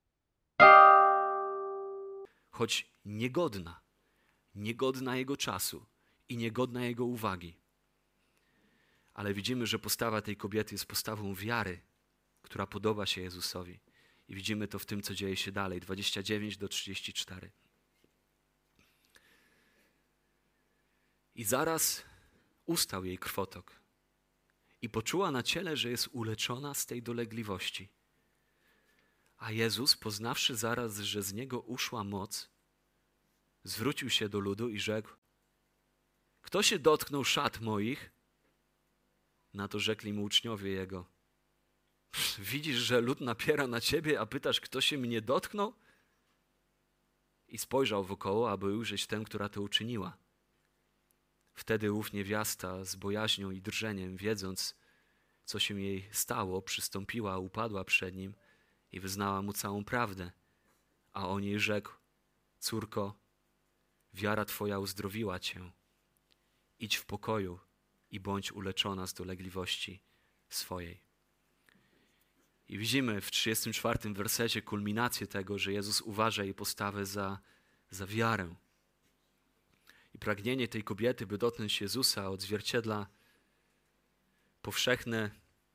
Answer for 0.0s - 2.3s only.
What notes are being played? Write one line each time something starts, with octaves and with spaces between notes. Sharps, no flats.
G4 D#5 F5